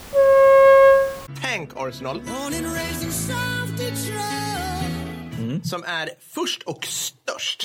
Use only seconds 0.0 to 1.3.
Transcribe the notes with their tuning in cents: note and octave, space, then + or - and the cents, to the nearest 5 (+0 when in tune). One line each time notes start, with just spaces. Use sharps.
C#5 -35